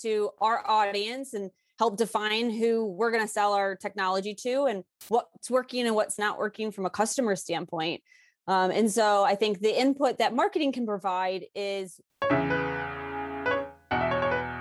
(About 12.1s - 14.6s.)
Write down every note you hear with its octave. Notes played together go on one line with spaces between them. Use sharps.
C#5
E2 C#3 E3 E5
B4
B4
C#5
E2 B2 F#5
E5
C#5
C#5
B4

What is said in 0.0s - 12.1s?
to our audience and help define who we're going to sell our technology to and what's working and what's not working from a customer standpoint. Um, and so I think the input that marketing can provide is